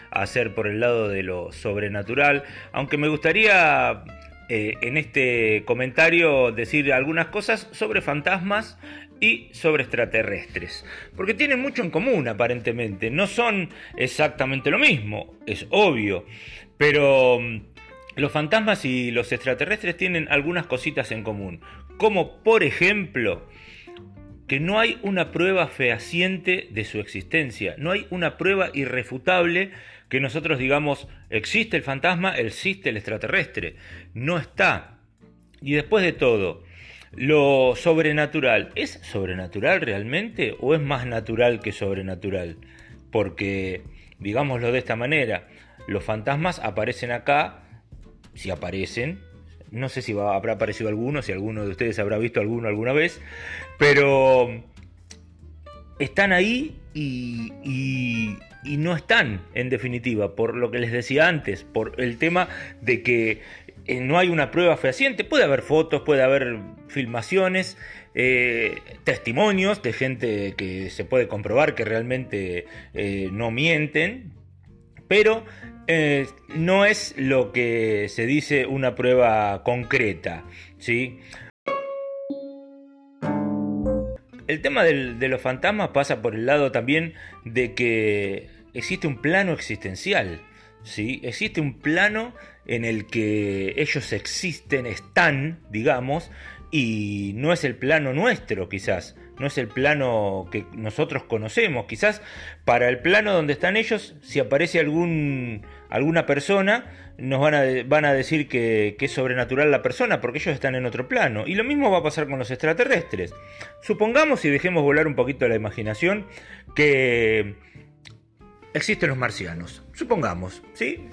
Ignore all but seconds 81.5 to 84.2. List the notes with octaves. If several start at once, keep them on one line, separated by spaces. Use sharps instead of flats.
C#5
C#4
D2 G#2 D3
A#1 C5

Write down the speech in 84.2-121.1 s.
El tema de los fantasmas pasa por el lado también de que existe un plano existencial, ¿sí? Existe un plano en el que ellos existen, están, digamos, y no es el plano nuestro quizás, no es el plano que nosotros conocemos, quizás para el plano donde están ellos, si aparece algún, alguna persona, nos van a, van a decir que, que, es sobrenatural la persona, porque ellos están en otro plano. Y lo mismo va a pasar con los extraterrestres. Supongamos y dejemos volar un poquito la imaginación que existen los marcianos. Supongamos, ¿sí?